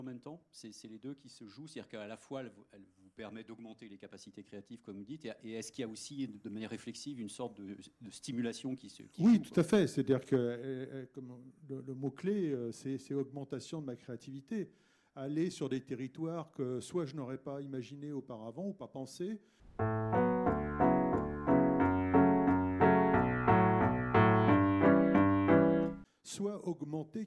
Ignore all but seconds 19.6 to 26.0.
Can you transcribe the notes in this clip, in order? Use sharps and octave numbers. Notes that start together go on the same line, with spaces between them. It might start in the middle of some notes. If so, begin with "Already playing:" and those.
A2
F#3 B3
D2
C#3 F#3 B3 E4
D2
C#3 F#3 B3 E4
F#2
C#3 F#3 A3 C#4
F#2
C#3 F#3 A3 C#4
B1
A2 F#3
B1
A2 F#3
G2
E3 G3 C#4
G2
E3 G3 C#4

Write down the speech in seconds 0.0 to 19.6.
même temps? C'est les deux qui se jouent? C'est-à-dire qu'à la fois, elle vous, permet d'augmenter les capacités créatives, comme vous dites, et, est-ce qu'il y a aussi, de manière réflexive, une sorte de, stimulation qui se... oui, tout à fait. C'est-à-dire que le, le mot-clé, c'est augmentation de ma créativité aller sur des territoires que soit je n'aurais pas imaginé auparavant ou pas pensé,